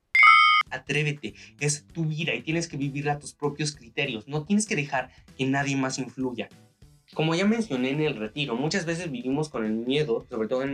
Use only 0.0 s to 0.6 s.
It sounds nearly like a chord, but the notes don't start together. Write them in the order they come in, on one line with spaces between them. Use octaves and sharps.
C7 C#7 D#6 E6